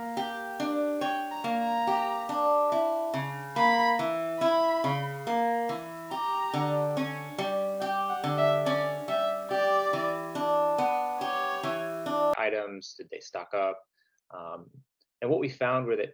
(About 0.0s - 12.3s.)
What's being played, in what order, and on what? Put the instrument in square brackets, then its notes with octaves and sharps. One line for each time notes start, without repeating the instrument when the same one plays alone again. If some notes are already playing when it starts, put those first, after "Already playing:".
Already playing: [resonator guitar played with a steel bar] A#3
G4
D4
[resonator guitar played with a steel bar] C#5 [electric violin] G5
[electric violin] A#5
[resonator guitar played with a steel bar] A#3
[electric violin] A#5
[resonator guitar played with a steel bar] G4
D4
E4
C#3
[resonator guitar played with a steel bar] A#3 [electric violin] B5
[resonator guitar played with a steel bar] E3
[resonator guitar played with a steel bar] E4 [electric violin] B5
[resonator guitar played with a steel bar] C#3
A#3
E3
[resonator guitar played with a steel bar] G4 [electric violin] A#5
[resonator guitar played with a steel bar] D3
C#4
G3
[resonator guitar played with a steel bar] G4 [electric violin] G5
[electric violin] F#5
[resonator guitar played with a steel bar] D3
[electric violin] E5
[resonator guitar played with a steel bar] C#4 [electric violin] D5
[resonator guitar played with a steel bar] G3 [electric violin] E5
[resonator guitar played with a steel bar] G4 [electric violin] D5
[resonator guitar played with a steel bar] E3
D4
B3
[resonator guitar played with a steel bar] G4 [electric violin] C#5
[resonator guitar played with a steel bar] E3
D4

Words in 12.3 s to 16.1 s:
items? Did they stock up? Um, and what we found were that